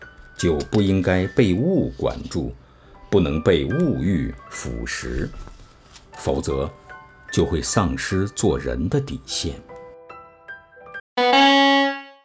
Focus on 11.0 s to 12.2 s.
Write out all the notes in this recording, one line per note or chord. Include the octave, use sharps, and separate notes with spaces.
B3
C#4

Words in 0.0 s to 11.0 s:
就不应该被物管住，不能被物欲腐蚀，否则，就会丧失做人的底线。